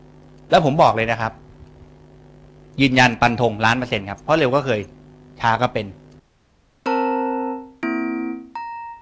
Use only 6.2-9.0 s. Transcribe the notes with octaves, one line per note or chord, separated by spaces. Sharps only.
C4 A#4 C5 A5 A#5
A#3 C4 E4 D7
A#5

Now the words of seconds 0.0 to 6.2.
แล้วผมบอกเลยนะครับยืนยันปันธงล้านเปอร์เซ็นต์ครับ เพราะเร็วก็เคยช้าก็เป็น